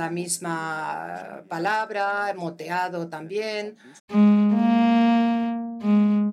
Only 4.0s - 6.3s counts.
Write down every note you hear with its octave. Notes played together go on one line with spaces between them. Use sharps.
G#3
A#3
G#3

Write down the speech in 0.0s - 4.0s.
la misma palabra, moteado también,